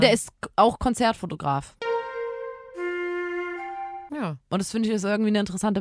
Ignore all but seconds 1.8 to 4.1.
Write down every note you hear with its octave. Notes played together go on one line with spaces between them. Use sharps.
A#4 C5
F4
G5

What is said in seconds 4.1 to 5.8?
Ja. Und das finde ich ist irgendwie eine interessante